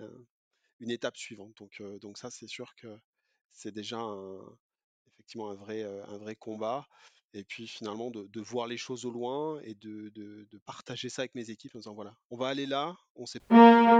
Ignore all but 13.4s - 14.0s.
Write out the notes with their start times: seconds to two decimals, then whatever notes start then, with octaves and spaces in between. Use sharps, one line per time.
13.52 A#3